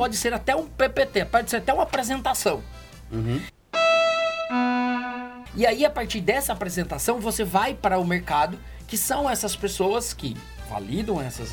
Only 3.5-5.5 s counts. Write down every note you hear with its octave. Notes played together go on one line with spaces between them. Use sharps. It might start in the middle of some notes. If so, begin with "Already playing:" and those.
E5
B3